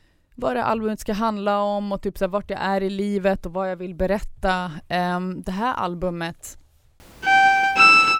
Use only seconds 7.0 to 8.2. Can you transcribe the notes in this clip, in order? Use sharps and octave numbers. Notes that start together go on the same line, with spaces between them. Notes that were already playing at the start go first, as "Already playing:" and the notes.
G5
E6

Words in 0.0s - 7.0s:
vad det albumet ska handla om och typ så här, vart jag är i livet och vad jag vill berätta. Det här albumet,